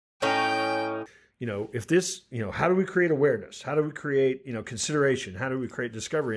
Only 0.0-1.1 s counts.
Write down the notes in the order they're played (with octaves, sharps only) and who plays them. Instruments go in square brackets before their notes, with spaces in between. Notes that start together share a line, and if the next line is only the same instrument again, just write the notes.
[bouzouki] A2 C#4 D#4 [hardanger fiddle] G5